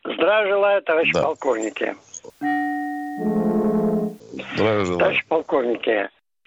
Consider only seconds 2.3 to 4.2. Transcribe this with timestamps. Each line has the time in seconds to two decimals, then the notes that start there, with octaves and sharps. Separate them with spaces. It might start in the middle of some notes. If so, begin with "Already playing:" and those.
2.41 D4 F#5 A#6
3.19 F3 G#3 A3